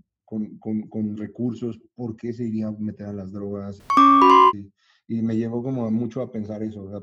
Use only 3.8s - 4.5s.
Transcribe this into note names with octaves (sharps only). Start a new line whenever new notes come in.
C#6
C#4 D6
F#4 B5
C6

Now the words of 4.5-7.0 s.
Y, y me llevó como mucho a pensar eso, ¿verdad?